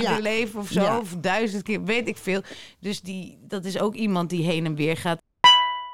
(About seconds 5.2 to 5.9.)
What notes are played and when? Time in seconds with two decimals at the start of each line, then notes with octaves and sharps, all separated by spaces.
5.44 B5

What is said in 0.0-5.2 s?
in de leven of zo. Of duizend keer, weet ik veel. Dus die, dat is ook iemand die heen en weer gaat.